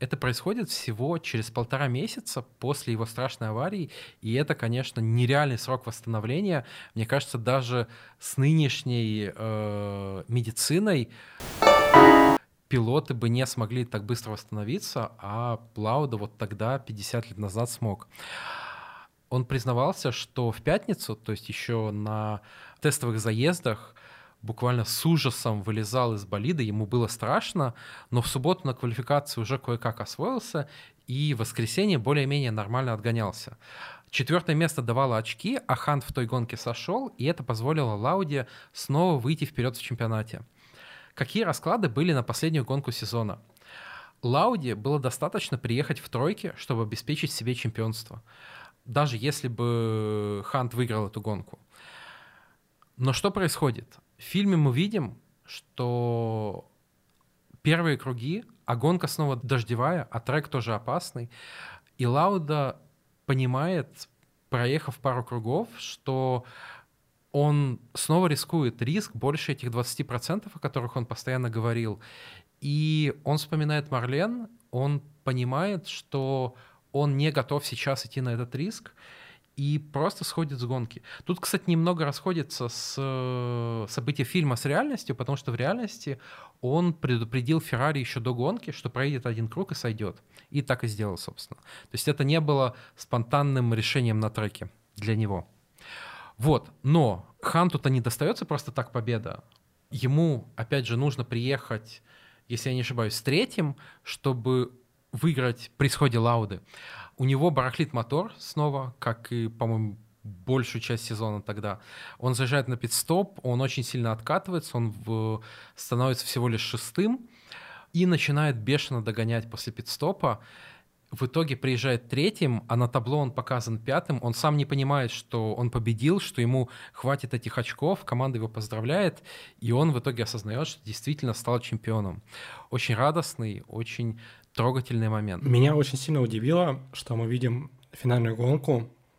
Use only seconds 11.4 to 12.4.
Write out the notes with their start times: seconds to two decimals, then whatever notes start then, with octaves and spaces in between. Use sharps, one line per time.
11.62 A4 D5
11.94 C#3 D#4 E4 F#4 B5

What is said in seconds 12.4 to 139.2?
пилоты бы не смогли так быстро восстановиться, а Лауда вот тогда, 50 лет назад, смог. Он признавался, что в пятницу, то есть еще на тестовых заездах, буквально с ужасом вылезал из болида, ему было страшно, но в субботу на квалификации уже кое-как освоился, и в воскресенье более-менее нормально отгонялся. Четвертое место давало очки, а Хант в той гонке сошел, и это позволило Лауде снова выйти вперед в чемпионате. Какие расклады были на последнюю гонку сезона? Лауде было достаточно приехать в тройке, чтобы обеспечить себе чемпионство. Даже если бы Хант выиграл эту гонку. Но что происходит? В фильме мы видим, что первые круги, а гонка снова дождевая, а трек тоже опасный. И Лауда понимает, проехав пару кругов, что он снова рискует риск больше этих 20%, о которых он постоянно говорил. И он вспоминает Марлен, он понимает, что он не готов сейчас идти на этот риск, и просто сходит с гонки. Тут, кстати, немного расходится с э, события фильма с реальностью, потому что в реальности он предупредил Феррари еще до гонки, что проедет один круг и сойдет. И так и сделал, собственно. То есть это не было спонтанным решением на треке для него. Вот, но Ханту-то не достается просто так победа. Ему, опять же, нужно приехать, если я не ошибаюсь, с третьим, чтобы выиграть при сходе Лауды. У него барахлит мотор снова, как и, по-моему, большую часть сезона тогда. Он заезжает на пит-стоп, он очень сильно откатывается, он в... становится всего лишь шестым и начинает бешено догонять после пит-стопа. В итоге приезжает третьим, а на табло он показан пятым. Он сам не понимает, что он победил, что ему хватит этих очков, команда его поздравляет, и он в итоге осознает, что действительно стал чемпионом. Очень радостный, очень трогательный момент. Меня очень сильно удивило, что мы видим финальную гонку,